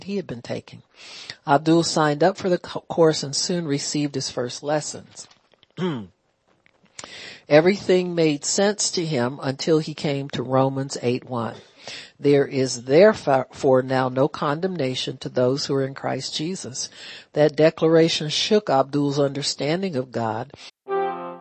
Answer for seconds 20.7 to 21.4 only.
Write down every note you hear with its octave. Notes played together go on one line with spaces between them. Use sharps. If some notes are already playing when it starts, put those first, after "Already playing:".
C3 F3 C4 G4